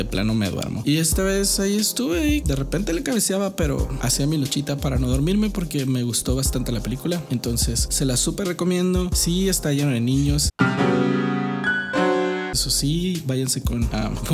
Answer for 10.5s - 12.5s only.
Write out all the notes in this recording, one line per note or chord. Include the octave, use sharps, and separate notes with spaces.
C3 G3 F6
C#3 F#3 G3 B3
F#6 G#6
F#3 D4 C5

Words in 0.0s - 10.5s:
de plano me duermo. Y esta vez ahí estuve y de repente le cabeceaba, pero hacía mi luchita para no dormirme porque me gustó bastante la película. Entonces se la súper recomiendo. Sí, está lleno de niños,